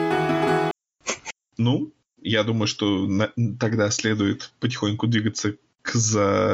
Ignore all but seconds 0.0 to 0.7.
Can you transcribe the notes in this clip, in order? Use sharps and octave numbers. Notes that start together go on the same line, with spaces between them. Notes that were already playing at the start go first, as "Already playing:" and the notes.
Already playing: E3 E4 G#4
D#2 F#4
E4
G#4
E3 F#4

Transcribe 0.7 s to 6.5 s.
Ну, я думаю, что на- тогда следует потихоньку двигаться к